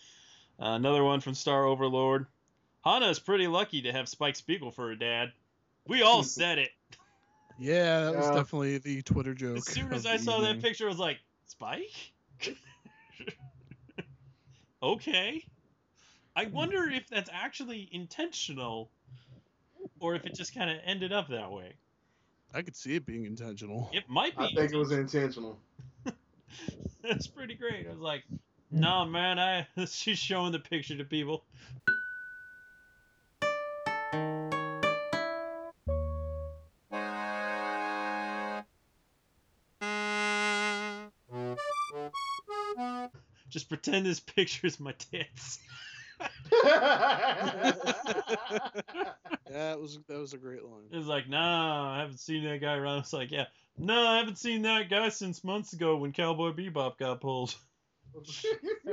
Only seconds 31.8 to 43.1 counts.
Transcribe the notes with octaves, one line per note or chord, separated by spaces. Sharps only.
F#6
D5
A4
D#3
C#5
D5
E4
D#2 C#5 C#6
G#3 D#4 C5 C#5 F#5 G#5
G#3
B2
D5
D6
D3
C#6
G#4
B3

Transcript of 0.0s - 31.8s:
Uh, another one from Star Overlord. Hana is pretty lucky to have Spike Spiegel for her dad. We all said it. Yeah, that was Yeah. definitely the Twitter joke. As soon as I the saw that picture, I was like, Spike? okay. I wonder if that's actually intentional or if it just kind of ended up that way. I could see it being intentional. It might be. I think it was intentional. That's pretty great. I was like, no, man, I she's showing the picture to people.